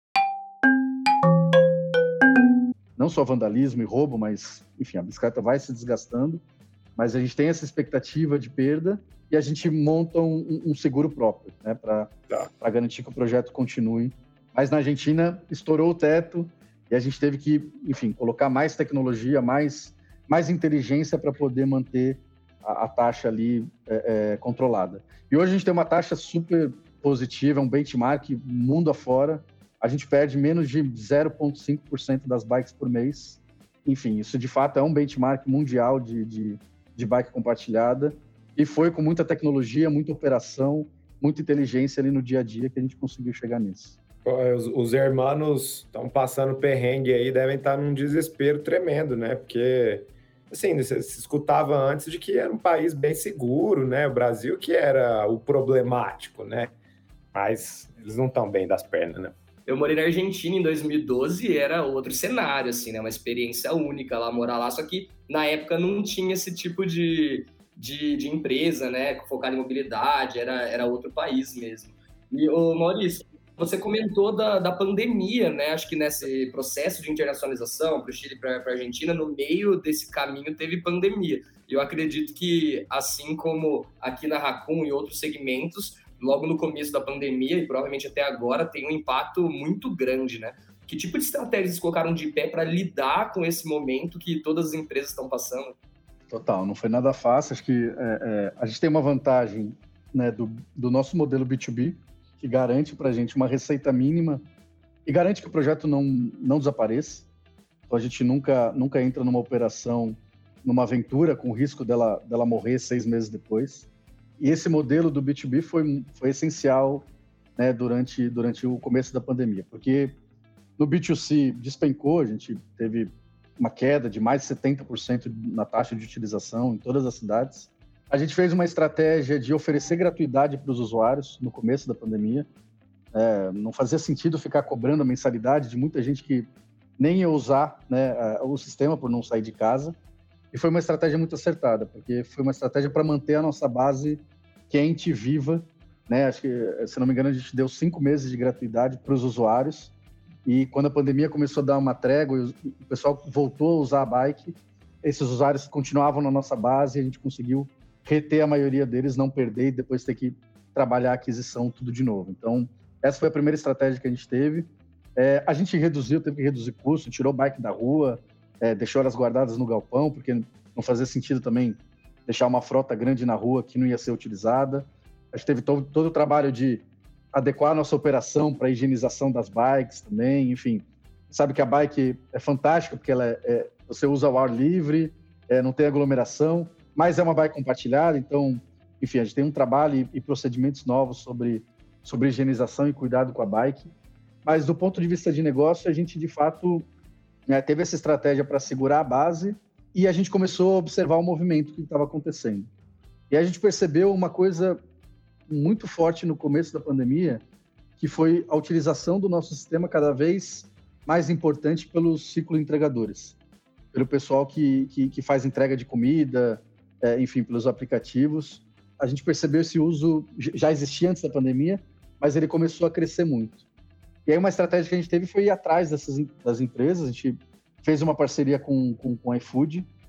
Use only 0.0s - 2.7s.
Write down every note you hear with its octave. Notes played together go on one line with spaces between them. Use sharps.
G5
C4
G#5
E3
C5
B4
C4
B3